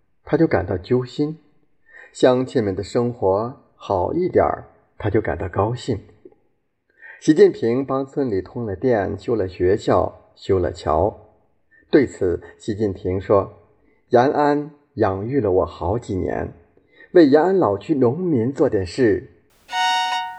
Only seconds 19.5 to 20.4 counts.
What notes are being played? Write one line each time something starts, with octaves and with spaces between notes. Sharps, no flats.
F#5 A#5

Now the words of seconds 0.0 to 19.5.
他就感到揪心；乡亲们的生活好一点儿，他就感到高兴。习近平帮村里通了电，修了学校，修了桥。对此，习近平说：“延安养育了我好几年，为延安老区农民做点事，